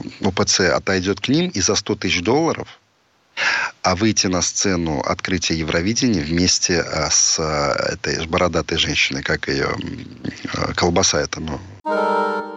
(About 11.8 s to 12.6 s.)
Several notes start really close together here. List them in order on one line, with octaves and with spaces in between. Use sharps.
D#4 G#3 A#4 G3 A4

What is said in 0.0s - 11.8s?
УПЦ отойдет к ним, и за 100 тысяч долларов а выйти на сцену открытия Евровидения вместе а, с а, этой бородатой женщиной, как ее а, колбаса это, ну,